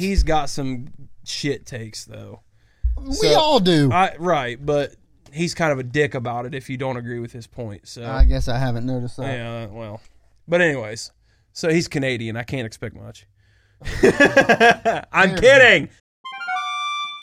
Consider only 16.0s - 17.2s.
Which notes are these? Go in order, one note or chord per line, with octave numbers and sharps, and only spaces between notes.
C6
G5
F6
F#5
D6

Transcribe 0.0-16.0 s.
He's got some shit takes though. we so- all do. I right, but he's kind of a dick about it if you don't agree with his point. So I guess I haven't noticed that. yeah, well, but anyways, so he's Canadian. I can't expect much. I'm kidding.